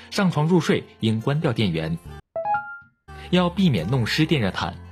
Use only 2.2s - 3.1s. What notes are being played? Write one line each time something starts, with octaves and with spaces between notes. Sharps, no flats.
E5
G#5
F6